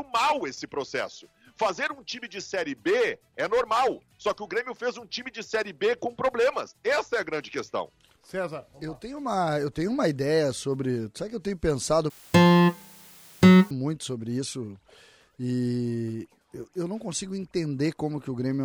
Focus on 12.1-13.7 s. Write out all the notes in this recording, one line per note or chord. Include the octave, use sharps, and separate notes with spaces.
F3
F#3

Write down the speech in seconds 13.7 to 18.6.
muito sobre isso e eu, eu não consigo entender como que o Grêmio